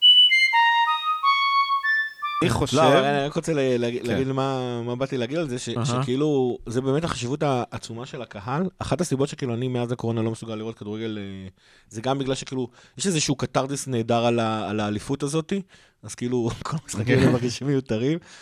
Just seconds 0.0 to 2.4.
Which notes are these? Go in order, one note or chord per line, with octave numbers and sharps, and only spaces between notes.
F#7
C7
A#5
D#6
C#6
A6
D6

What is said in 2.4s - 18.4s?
אני חושב... לא, אבל אני רק רוצה לה- להגיד כן. מה מה באתי להגיד על זה. שכאילו, זה באמת החשיבות העצומה של הקהל. אחת הסיבות שכאילו אני מאז הקורונה לא מסוגל לראות כדורגל, אה, זה גם בגלל שכאילו, יש איזשהו קתרדיס נהדר על האליפות הזאתי, אז כאילו, כל המשחקים האלה מרגישים מיותרים.